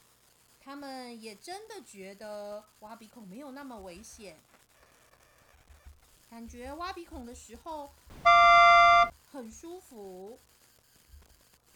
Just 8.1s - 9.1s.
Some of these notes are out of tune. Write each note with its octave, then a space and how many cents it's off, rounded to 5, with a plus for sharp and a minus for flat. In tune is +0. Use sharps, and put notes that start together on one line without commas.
F5 -20 D6 +0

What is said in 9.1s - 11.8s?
很舒服。